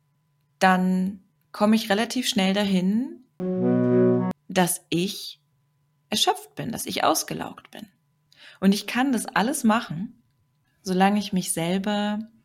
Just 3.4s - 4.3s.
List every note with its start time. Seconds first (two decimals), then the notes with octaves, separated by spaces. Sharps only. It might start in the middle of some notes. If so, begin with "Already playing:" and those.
Already playing: F#3
3.58 B2
3.86 F#3
4.14 F#3